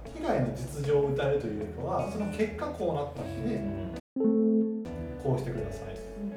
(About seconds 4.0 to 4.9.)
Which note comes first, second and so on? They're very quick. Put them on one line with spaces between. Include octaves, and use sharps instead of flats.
C4 A4 A3